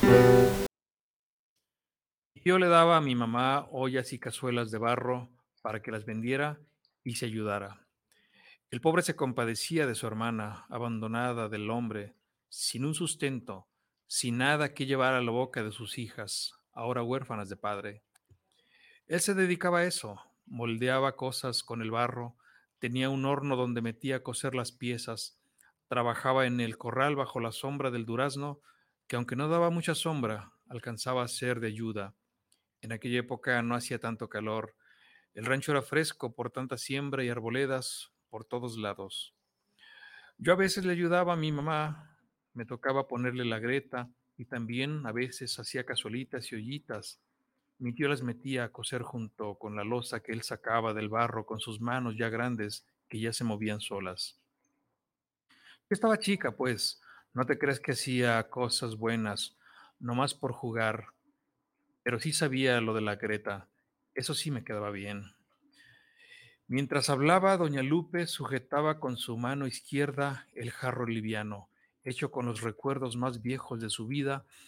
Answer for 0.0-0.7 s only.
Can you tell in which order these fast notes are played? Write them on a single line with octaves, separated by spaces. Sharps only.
G3 B2 B3